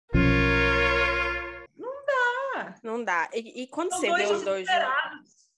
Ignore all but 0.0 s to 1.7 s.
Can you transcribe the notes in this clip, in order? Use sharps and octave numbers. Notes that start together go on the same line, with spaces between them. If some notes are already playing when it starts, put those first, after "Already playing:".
B1 F3 C#4 F4 A#4 C#5